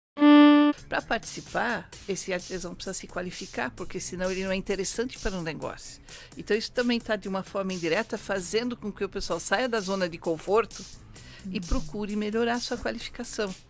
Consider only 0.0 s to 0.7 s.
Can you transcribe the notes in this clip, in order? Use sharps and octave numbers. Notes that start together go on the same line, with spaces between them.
D4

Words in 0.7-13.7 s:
para participar, esse artesão precisa se qualificar, porque senão ele não é interessante para um negócio. Então isso também está de uma forma indireta fazendo com que o pessoal saia da zona de conforto e procure melhorar sua qualificação.